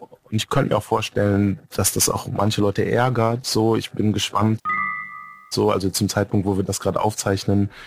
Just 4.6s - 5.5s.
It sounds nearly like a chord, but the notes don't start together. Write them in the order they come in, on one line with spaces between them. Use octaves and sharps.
D#6 B6 C7 D6